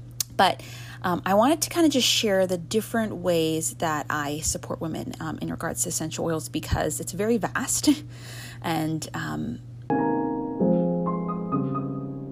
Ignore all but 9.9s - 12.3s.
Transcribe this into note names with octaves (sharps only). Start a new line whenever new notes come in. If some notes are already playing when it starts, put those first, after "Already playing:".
Already playing: C3 D#3 A#3 C#4 G#5
A#5
F3 G#3 C4
C6
D#6
C#3 G3 C4 D#6
D#6